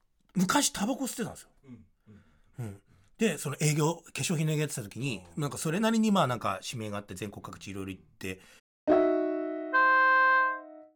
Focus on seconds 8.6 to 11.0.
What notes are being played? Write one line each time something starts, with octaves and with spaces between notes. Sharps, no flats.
D#4 F#4 E5
C5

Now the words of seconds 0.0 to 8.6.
昔タバコ吸ってたんですよ。うん。で、その営業、化粧品の営業やってた時に、なんかそれなりにまあなんか指名があって全国各地いろいろ行って、